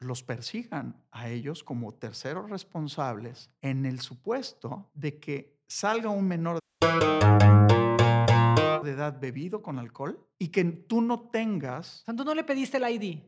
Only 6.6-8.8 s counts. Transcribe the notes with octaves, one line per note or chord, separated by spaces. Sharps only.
E3
D#3
G#2
G#2
A#2
A#2
A#2
D#3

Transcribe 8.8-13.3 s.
de edad bebido con alcohol y que tú no tengas O sea, tú no le pediste el ID.